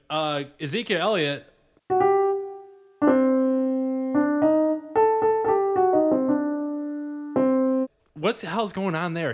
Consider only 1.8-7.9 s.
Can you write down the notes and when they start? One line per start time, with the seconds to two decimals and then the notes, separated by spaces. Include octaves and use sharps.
1.90 F#4
2.00 G4
3.02 D4
3.07 C4
4.15 D4
4.42 D#4
4.96 A4
5.22 A4
5.44 A4
5.48 G4
5.76 F#4
5.93 D#4
6.11 C4
6.28 D4
7.36 C4